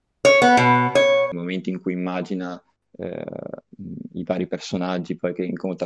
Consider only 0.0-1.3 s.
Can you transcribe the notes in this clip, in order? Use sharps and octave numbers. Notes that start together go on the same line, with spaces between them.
C#5
B3
B2
C#5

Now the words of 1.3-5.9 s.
momenti in cui immagina eh, i vari personaggi, poi che incontra